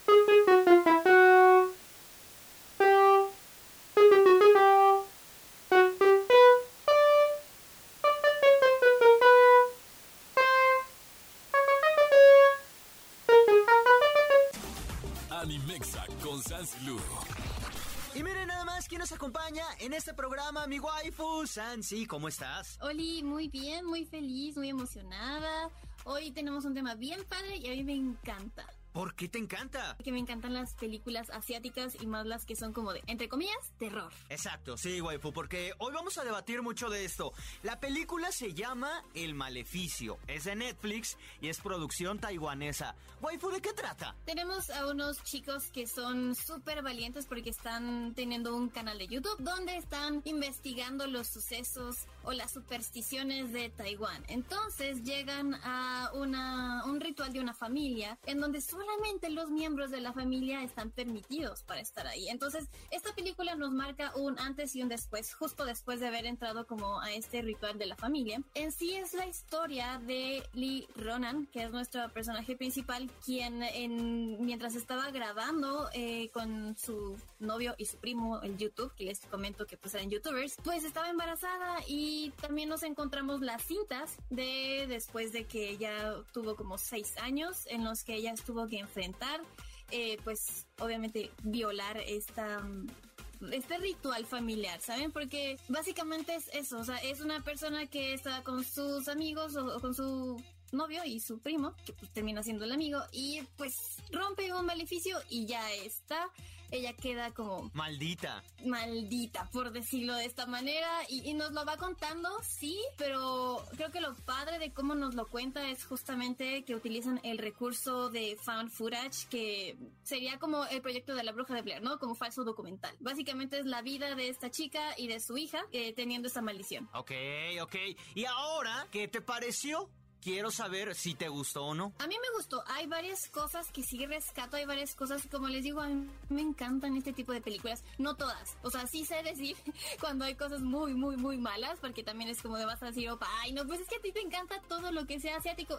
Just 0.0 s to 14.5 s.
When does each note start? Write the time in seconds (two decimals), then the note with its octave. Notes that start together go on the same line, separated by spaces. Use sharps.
0.08 G#4
0.28 G#4
0.47 F#4
0.67 F4
0.86 E4
1.05 F#4
2.80 G4
3.97 G#4
4.11 G4
4.26 F#4
4.41 G#4
4.55 G4
5.72 F#4
6.01 G4
6.30 B4
6.88 D5
8.04 D5
8.24 D5
8.43 C#5
8.62 C5
8.82 B4
9.01 A#4
9.21 B4
10.37 C5
11.54 C#5
11.68 C#5
11.83 D#5
11.97 D5
12.12 C#5
13.29 A#4
13.48 G#4
13.68 A#4
13.86 B4
14.01 D5
14.15 D5
14.30 C#5